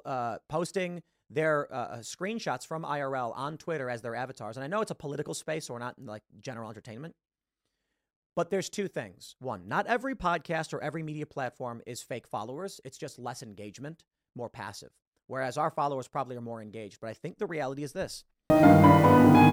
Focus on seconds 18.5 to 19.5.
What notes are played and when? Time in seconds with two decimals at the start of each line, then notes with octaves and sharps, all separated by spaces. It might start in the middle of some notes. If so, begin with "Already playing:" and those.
Already playing: D#3 D#5
18.63 G2 F5
18.83 D4 B5
19.04 B3 B5
19.24 D#3
19.35 G#5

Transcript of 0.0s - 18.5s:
uh, posting their uh, uh, screenshots from IRL on Twitter as their avatars. And I know it's a political space, so we're not in like general entertainment. But there's two things. One, not every podcast or every media platform is fake followers. It's just less engagement, more passive. Whereas our followers probably are more engaged. But I think the reality is this